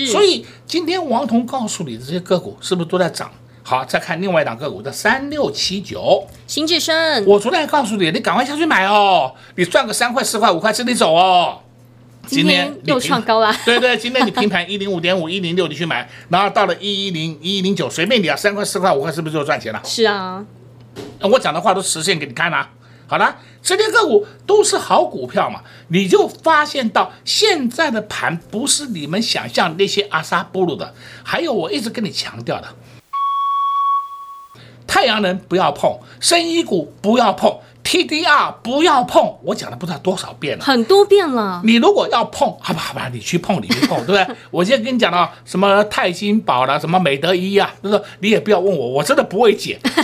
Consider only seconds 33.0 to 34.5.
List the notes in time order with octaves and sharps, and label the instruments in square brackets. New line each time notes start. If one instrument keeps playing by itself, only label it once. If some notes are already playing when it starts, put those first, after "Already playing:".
[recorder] C#6